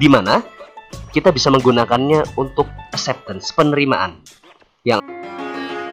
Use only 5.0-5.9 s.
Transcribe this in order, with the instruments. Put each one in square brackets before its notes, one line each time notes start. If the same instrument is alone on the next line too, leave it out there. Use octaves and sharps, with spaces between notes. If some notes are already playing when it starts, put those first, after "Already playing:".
Already playing: [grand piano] C#4
F4
[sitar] G3 [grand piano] F4
[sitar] G#3 [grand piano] C#4
[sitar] A#3 [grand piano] C#4
[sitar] G#3 [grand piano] F4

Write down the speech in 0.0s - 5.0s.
di mana kita bisa menggunakannya untuk acceptance, penerimaan. Yang